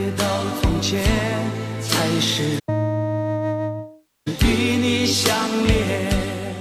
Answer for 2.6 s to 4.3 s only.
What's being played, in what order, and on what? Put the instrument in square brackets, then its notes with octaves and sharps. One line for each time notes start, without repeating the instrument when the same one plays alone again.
[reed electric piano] A2 [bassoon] D#4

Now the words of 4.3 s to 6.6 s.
与你相恋。